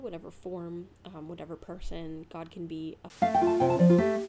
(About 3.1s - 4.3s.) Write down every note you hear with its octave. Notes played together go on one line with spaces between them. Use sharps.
A3 F5
G5
F4
A5
C3 G5
A5
F3 D5
F4
A3 G4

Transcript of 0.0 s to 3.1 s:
whatever form, um, whatever person. God can be a